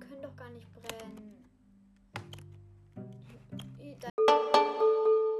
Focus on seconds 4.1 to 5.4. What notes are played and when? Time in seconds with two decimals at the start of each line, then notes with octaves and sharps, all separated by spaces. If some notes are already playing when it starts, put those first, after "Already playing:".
4.18 A4
4.28 D4 A#4
4.54 D4 G#4
4.80 A4
5.05 A4